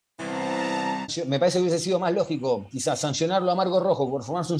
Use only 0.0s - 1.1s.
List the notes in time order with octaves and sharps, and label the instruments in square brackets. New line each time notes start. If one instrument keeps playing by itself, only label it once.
[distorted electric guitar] C2 [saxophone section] E3 B3 C4 [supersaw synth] A5 A#5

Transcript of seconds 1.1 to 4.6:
me parece que hubiese sido más lógico quizás sancionarlo a Marco Rojo por fumarse un